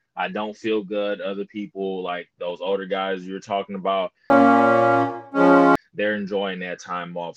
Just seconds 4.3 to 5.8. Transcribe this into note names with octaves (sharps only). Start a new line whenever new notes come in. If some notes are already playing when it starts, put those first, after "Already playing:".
Already playing: A#2 A#3 C#4
F3 G#3 C#4